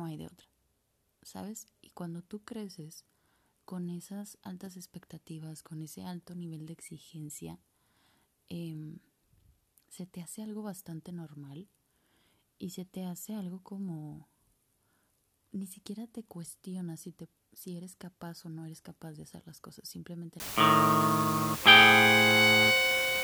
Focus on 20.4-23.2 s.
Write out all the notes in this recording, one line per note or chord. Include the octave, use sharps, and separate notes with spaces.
A2 D#3
A2 G#4 C5 F#5 G5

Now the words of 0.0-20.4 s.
hay de otra. ¿sabes? Y cuando tú creces con esas altas expectativas, con ese alto nivel de exigencia, em, se te hace algo bastante normal y se te hace algo como ni siquiera te cuestionas si, te, si eres capaz o no eres capaz de hacer las cosas, simplemente